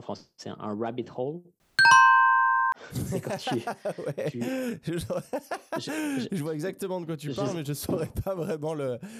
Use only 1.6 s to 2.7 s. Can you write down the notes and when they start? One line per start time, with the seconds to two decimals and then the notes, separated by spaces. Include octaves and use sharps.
1.79 G6
1.85 A#5
1.91 C6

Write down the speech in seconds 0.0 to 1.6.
en français, c'est un rabbit hole.